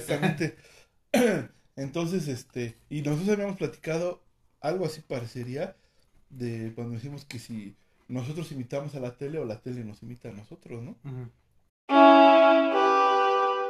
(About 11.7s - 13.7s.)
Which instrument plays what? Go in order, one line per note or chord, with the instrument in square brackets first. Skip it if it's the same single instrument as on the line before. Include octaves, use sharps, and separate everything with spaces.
[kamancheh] C#4 E4
G4 B4